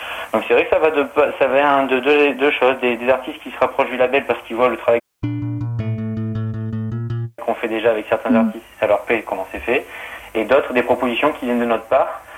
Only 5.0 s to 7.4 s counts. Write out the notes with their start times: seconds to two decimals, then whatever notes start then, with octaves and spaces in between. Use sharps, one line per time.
5.23 A#2 D4
5.42 A#2
5.61 A#2
5.79 A2 A3
5.98 A2
6.17 A2
6.35 A2
6.54 A2
6.73 A2
6.92 A#2
7.10 A#2